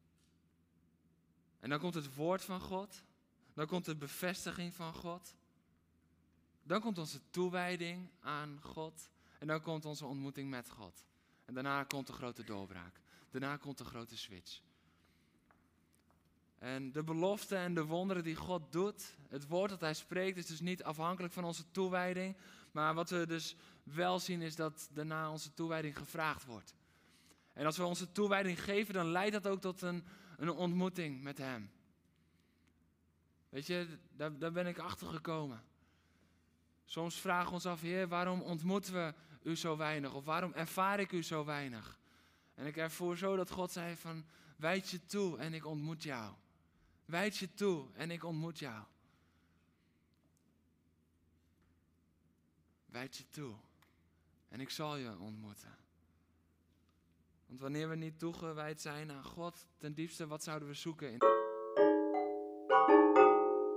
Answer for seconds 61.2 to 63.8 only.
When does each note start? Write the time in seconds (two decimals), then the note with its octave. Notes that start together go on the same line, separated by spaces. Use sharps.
61.21 F4 A4 C#5 C#6 E6
61.77 D#4 F4 G#4 D5
62.14 F#5
62.70 A4 C5 G5 B5 C#6 D#6
62.88 D#4 E4 G#4 D5 A5 C#6
63.16 F#4 G#4 C5 G5 A#5 D#6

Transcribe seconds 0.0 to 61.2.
En dan komt het woord van God, dan komt de bevestiging van God. Dan komt onze toewijding aan God. En dan komt onze ontmoeting met God. En daarna komt de grote doorbraak. Daarna komt de grote switch. En de beloften en de wonderen die God doet, het woord dat Hij spreekt, is dus niet afhankelijk van onze toewijding. Maar wat we dus wel zien, is dat daarna onze toewijding gevraagd wordt. En als we onze toewijding geven, dan leidt dat ook tot een, een ontmoeting met Hem. Weet je, daar, daar ben ik achter gekomen. Soms vragen we ons af, Heer, waarom ontmoeten we u zo weinig? Of waarom ervaar ik u zo weinig? En ik ervoer zo dat God zei van, wijd je toe en ik ontmoet jou. Wijd je toe en ik ontmoet jou. Wijd je toe en ik zal je ontmoeten. Want wanneer we niet toegewijd zijn aan God, ten diepste, wat zouden we zoeken in